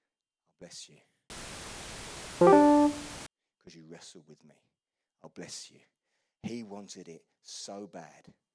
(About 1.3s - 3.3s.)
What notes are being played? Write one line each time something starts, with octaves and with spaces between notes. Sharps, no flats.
F3
G4
D4